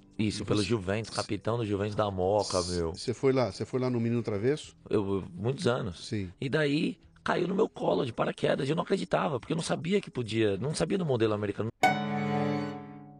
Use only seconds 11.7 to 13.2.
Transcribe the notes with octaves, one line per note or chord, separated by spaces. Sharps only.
G#2 D3 C#4 F#5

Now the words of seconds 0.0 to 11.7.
Isso, pelo Juventus, capitão do Juventus da Moca, meu. Você foi lá, você foi lá no Menino Travesso? Eu, muitos anos. Sim. E daí caiu no meu colo de paraquedas. Eu não acreditava, porque eu não sabia que podia. Não sabia do modelo americano.